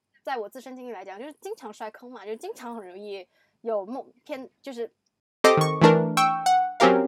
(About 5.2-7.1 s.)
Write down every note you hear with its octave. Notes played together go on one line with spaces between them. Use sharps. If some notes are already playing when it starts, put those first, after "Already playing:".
C4 G4 A4 C5 D#5 D6
D#3 C#6
E3 A3 D4 A#4
G5 C#6 E6
F#5
F#3 C4 C#4 G4 A#4 F5